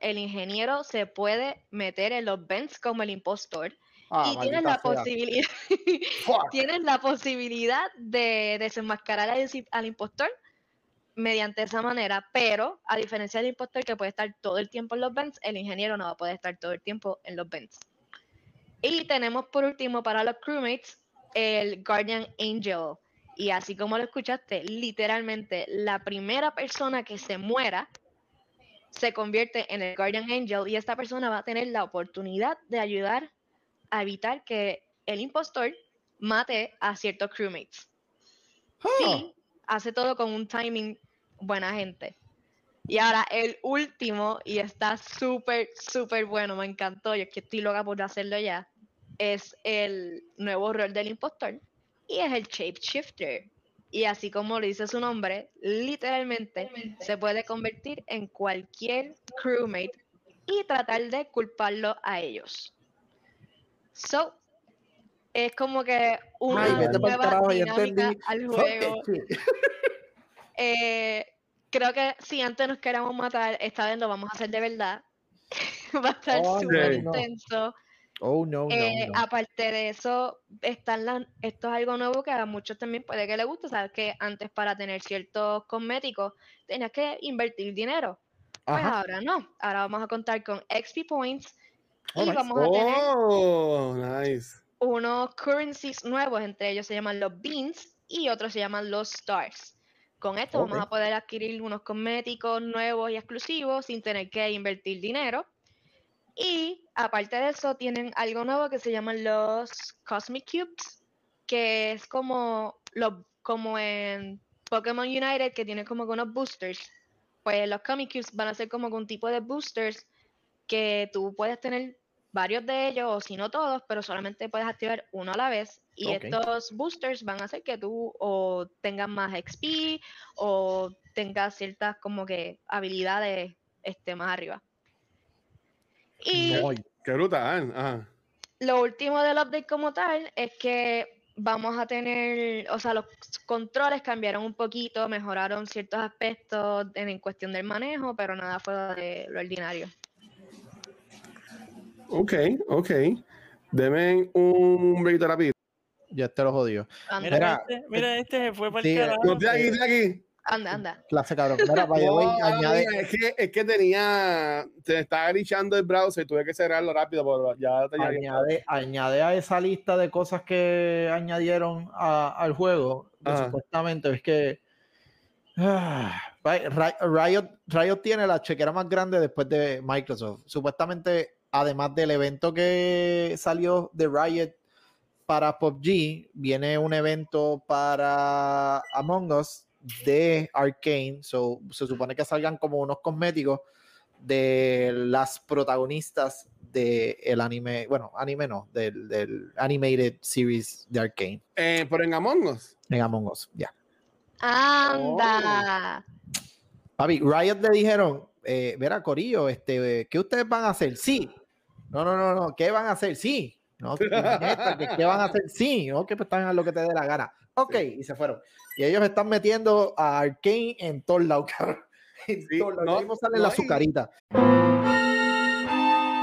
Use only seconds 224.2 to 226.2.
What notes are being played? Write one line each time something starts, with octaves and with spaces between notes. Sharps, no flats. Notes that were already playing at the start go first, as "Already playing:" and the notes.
A2 E3 F3 B3 C5
A4 F6 A#6
C4 D#4 A5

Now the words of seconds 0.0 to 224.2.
El ingeniero se puede meter en los vents como el impostor Ah, y tienes la posibilidad tienes la posibilidad de desenmascarar al, al impostor mediante esa manera, pero a diferencia del impostor que puede estar todo el tiempo en los vents, el ingeniero no va a poder estar todo el tiempo en los vents. Y tenemos por último para los crewmates el Guardian Angel. Y así como lo escuchaste, literalmente la primera persona que se muera se convierte en el Guardian Angel y esta persona va a tener la oportunidad de ayudar a evitar que el impostor mate a ciertos crewmates. Sí, hace todo con un timing buena gente. Y ahora el último, y está súper, súper bueno, me encantó, yo es que estoy loca por hacerlo ya, es el nuevo rol del impostor y es el shapeshifter. Y así como lo dice su nombre, literalmente se puede convertir en cualquier crewmate y tratar de culparlo a ellos. So, es como que una Ay, nueva carajo, dinámica al juego. Eh, creo que si antes nos queramos matar, esta vez lo vamos a hacer de verdad. Va a estar Oh, súper no. intenso. Oh, no, no, Eh, no. Aparte de eso, están las- esto es algo nuevo que a muchos también puede que les guste. Sabes que antes para tener ciertos cosméticos tenías que invertir dinero. Pues Ajá. ahora no. Ahora vamos a contar con XP Points y Oh, nice. vamos a tener Oh, nice. unos currencies nuevos, entre ellos se llaman los beans y otros se llaman los stars. Con esto vamos a poder adquirir unos cosméticos nuevos y exclusivos sin tener que invertir dinero. Y aparte de eso, tienen algo nuevo que se llaman los Cosmic Cubes, que es como, los, como en Pokémon United, que tiene como unos boosters. Pues los Comic Cubes van a ser como un tipo de boosters que tú puedes tener varios de ellos, o si no todos, pero solamente puedes activar uno a la vez. Y estos boosters van a hacer que tú o tengas más XP o tengas ciertas como que habilidades este, más arriba. Y Qué brutal. Ajá. lo último del update como tal es que vamos a tener, o sea, los controles cambiaron un poquito, mejoraron ciertos aspectos en, en cuestión del manejo, pero nada fuera de lo ordinario. Ok, ok. Deme un brequito rápido. Ya te lo jodió. Mira, Mira, este, mira, este se fue para el sí, carajo. No, estoy aquí, estoy aquí. Anda, anda. Clase cabrón. Mira, by the way, No, añade, mira, es, que, es que tenía, te estaba glitchando el browser y tuve que cerrarlo rápido, pero ya tenía añade, añade a esa lista de cosas que añadieron a- al juego, que supuestamente es que ah, Ri- Riot, Riot tiene la chequera más grande después de Microsoft. Supuestamente, además del evento que salió de Riot para PUBG, viene un evento para Among Us de Arcane. So, se supone que salgan como unos cosméticos de las protagonistas del anime, bueno, anime no, del, del animated series de Arcane Eh, pero en Among Us. en Among Us, ya. Anda. Papi, Riot le dijeron, eh, verá, Corillo, este, ¿qué ustedes van a hacer? Sí. No, no, no, no, ¿qué van a hacer? Sí. No, ¿qué, puñeta, ¿qué- qué van a hacer? Sí. No, que pues están a lo que te dé la gana. Ok, y se fueron. Y ellos están metiendo a Arkane en todos lados, Sí, no, mismo sale no, la azucarita.